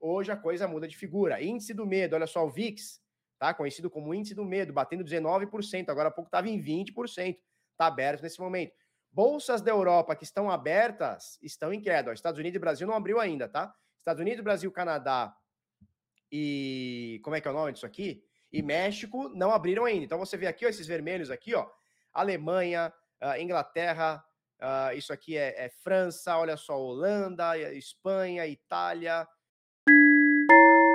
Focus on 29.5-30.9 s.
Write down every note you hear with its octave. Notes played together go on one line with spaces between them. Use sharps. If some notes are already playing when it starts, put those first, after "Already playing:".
D4 G#6 B6
E4 C#5 A#5 A6 C7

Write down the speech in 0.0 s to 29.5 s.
Hoje a coisa muda de figura. Índice do medo, olha só, o VIX, tá? Conhecido como índice do medo, batendo 19%, agora há pouco estava em 20%. Está aberto nesse momento. Bolsas da Europa que estão abertas estão em queda. Ó, Estados Unidos e Brasil não abriu ainda, tá? Estados Unidos, Brasil, Canadá e como é que é o nome disso aqui? E México não abriram ainda. Então você vê aqui ó, esses vermelhos aqui, ó, Alemanha, uh, Inglaterra, Uh, isso aqui é, é, França, olha só, Holanda, Espanha, Itália,